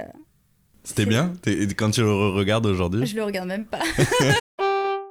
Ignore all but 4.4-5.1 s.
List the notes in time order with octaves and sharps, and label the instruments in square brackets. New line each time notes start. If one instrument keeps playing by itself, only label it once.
[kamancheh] G4